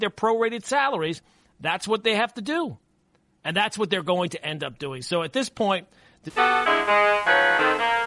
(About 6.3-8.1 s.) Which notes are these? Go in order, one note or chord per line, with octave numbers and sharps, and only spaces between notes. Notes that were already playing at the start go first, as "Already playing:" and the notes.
B3 F#4 G4 A4
D3 G#3 E4
G#3
G#2 F3 F#3 B4 C#5 F#5
D#3 C4 A4
A#3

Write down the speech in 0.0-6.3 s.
their prorated salaries, that's what they have to do. And that's what they're going to end up doing. So at this point,